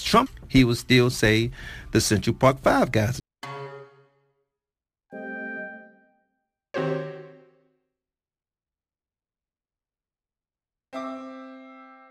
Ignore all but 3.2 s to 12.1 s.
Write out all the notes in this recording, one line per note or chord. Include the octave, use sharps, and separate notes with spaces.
C#3
G3 A3 C4 D#5 G5
D#3 C4 F#4 G4 C5 C#5
C4 E5 D6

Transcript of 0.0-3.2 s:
Trump, he will still say the Central Park Five guys